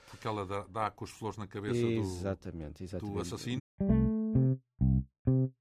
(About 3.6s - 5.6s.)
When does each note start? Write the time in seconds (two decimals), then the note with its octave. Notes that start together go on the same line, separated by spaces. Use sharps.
3.81 G3
3.89 C2 A3
4.35 C3
4.81 C2
5.27 C3